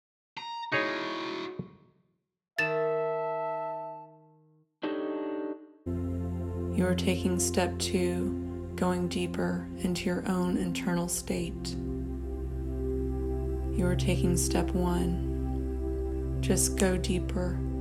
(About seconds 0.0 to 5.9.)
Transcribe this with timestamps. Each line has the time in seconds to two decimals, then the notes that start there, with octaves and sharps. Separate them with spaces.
0.38 A#5
0.72 D#4 E4 F#4 G#4 C#5
2.59 D#3 E5 A5 A6 E7
4.83 D4 D#4 G4 A4 C#5 D#5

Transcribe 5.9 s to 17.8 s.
You're taking step two, going deeper into your own internal state. You are taking step one. Just go deeper,